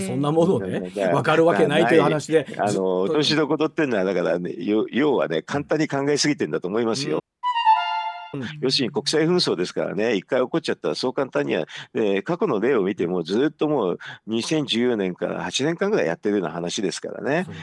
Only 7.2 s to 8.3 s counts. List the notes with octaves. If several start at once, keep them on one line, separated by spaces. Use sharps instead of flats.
B5
A#5
A5
F5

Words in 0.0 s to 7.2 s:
そんなものをね分かるわけないという話であの落としどころっていうのは、だからね、よ要はね、簡単に考えすぎてんだと思いますよ。